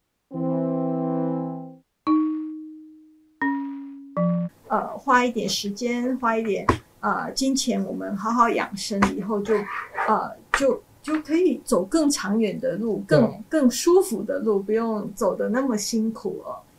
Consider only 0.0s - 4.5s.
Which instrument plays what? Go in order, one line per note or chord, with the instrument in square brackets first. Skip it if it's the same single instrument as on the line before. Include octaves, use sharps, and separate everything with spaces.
[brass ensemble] E3 C4
[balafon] D#4
C#4
F3